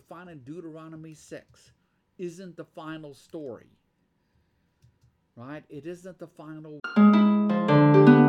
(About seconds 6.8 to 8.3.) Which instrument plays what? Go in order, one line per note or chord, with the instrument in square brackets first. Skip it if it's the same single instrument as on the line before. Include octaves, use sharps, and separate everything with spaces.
[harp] F6
G#3
E4
F3
D3
G4
B3